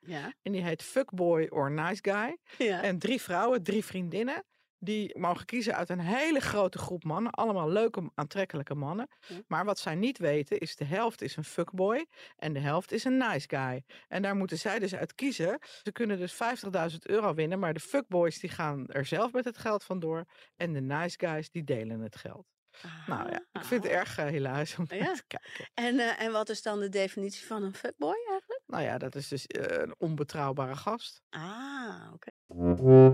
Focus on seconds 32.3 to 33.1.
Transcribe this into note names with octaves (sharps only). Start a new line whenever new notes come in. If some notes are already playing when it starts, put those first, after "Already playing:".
F2
C3